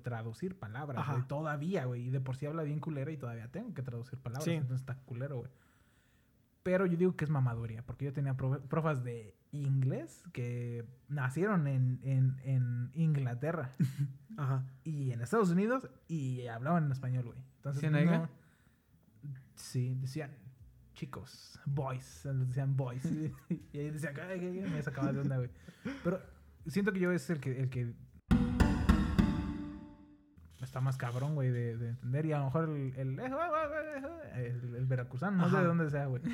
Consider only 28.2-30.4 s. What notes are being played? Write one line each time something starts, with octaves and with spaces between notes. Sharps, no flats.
B3
D4
D#4
D4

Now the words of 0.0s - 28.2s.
traducir palabras, Ajá. güey. Todavía, güey. Y de por sí habla bien culero y todavía tengo que traducir palabras. Sí. Entonces está culero, güey. Pero yo digo que es mamaduría, porque yo tenía profas de inglés que nacieron en, en, en Inglaterra Ajá. y en Estados Unidos y hablaban en español, güey. Entonces, ¿Sí, no- Sí, decían chicos, boys, decían boys. y ahí decía, "Ay, ay, ay", me sacaba de onda, güey. Pero siento que yo es el que, el que